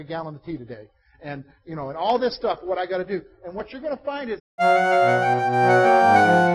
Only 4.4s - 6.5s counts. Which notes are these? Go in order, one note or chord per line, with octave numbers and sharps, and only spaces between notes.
F#3 F5
F#5
F#3
F5
B2
F#5
B2 G5
G5
B2
G5
F#3
F#5
A#3 G5
G#2
F#5
F3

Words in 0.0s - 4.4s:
gallon of tea today. And, you know, and all this stuff, what I got to do. And what you're going to find is,